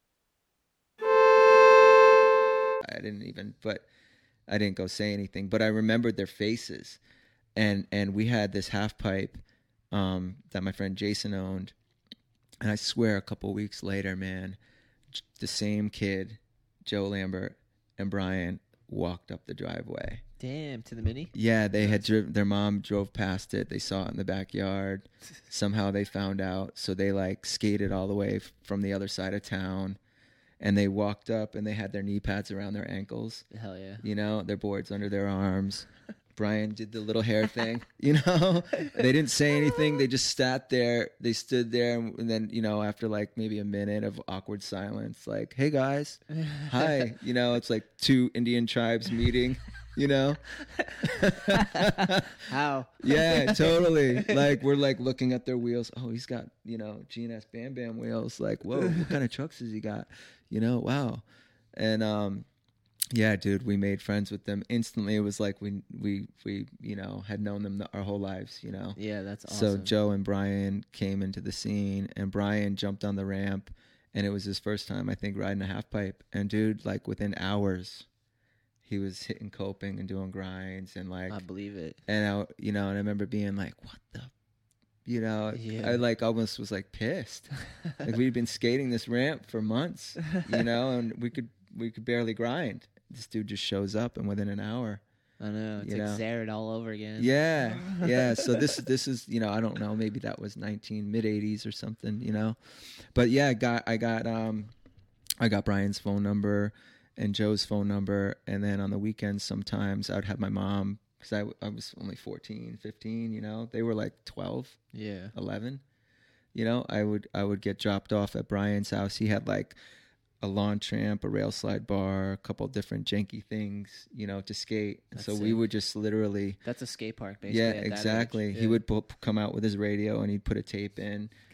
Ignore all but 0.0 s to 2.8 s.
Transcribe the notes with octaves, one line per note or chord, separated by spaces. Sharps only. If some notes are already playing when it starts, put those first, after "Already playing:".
A4 C5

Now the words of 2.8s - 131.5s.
I didn't even, but I didn't go say anything. But I remembered their faces, and and we had this half pipe um, that my friend Jason owned, and I swear, a couple weeks later, man, the same kid, Joe Lambert and Brian walked up the driveway. Damn. To the mini. Yeah, they had driven. Their mom drove past it. They saw it in the backyard. Somehow they found out, so they like skated all the way from the other side of town, and they walked up and they had their knee pads around their ankles. Hell yeah. You know, their boards under their arms. Brian did the little hair thing. You know, they didn't say anything. They just sat there. They stood there, and then you know, after like maybe a minute of awkward silence, like, "Hey guys, hi." You know, it's like two Indian tribes meeting. You know, How? yeah, totally. Like we're like looking at their wheels. Oh, he's got you know GNS Bam Bam wheels. Like, whoa, what kind of trucks has he got? You know, wow. And um, yeah, dude, we made friends with them instantly. It was like we we we you know had known them our whole lives. You know. Yeah, that's So. Joe and Brian came into the scene, and Brian jumped on the ramp, and it was his first time, I think, riding a half pipe. And dude, like within hours, he was hitting coping and doing grinds, and like I believe it. and I, you know, and I remember being like, "What the," you know, Yeah. I like almost was like pissed. like we'd been skating this ramp for months, you know, and we could we could barely grind. This dude just shows up, and within an hour, I know. It's like know. Zered all over again. yeah, yeah. So this this is you know I don't know maybe that was nineteen mid eighties or something, you know, but yeah, I got I got um I got Brian's phone number and Joe's phone number, and then on the weekends sometimes I would have my mom because I, I was only 14, 15, you know, they were like 12, Yeah. 11 you know i would i would get dropped off at brian's house he had like a lawn tramp a rail slide bar a couple different janky things you know to skate That's so we would just literally That's a skate park, basically. yeah at that age. exactly he would come out with his radio and he'd put a tape in